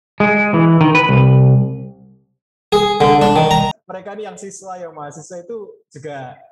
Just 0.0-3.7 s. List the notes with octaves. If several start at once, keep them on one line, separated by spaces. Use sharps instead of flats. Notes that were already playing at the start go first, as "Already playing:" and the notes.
G#3
E3
D#3
B4
C2
G#4
D3
D4
D#3
A#5